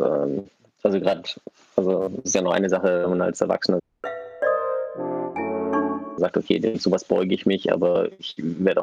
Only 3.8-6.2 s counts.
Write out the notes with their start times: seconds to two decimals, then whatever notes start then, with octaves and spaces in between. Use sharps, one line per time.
4.04 B4 E5 F5
4.42 A#4 C5 D5 D#5 D#6
4.96 C3 F3 D4
5.36 F#2 A3 C#4 E4 G#5
5.73 D4 D#4 C#6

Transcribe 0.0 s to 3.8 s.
ähm, also gerade, also es ist ja noch eine Sache, wenn man als Erwachsener